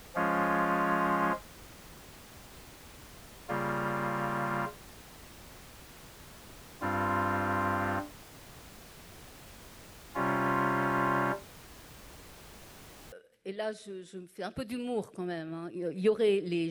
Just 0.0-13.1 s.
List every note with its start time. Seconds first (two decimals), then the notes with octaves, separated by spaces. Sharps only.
0.15 F3 G#3 C#4 F4
3.49 C#3 G3 A#3 F4
6.81 G2 G3 C4 F4
10.15 C3 G3 C#4 F4